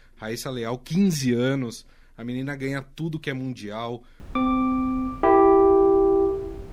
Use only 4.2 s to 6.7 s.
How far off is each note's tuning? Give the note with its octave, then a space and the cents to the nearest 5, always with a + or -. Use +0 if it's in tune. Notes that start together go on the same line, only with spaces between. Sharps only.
C4 -20 D6 +0
E4 +10 G4 +0 A#4 -45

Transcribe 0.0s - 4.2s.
Raíssa Leal, 15 anos, a menina ganha tudo que é mundial,